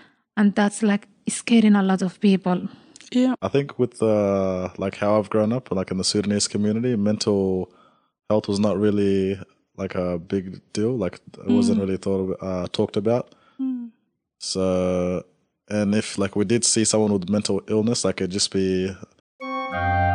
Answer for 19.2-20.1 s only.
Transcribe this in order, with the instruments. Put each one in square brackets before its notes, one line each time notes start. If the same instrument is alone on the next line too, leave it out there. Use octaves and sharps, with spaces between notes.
[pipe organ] C4 C#6
F#2 D#5 F5 G5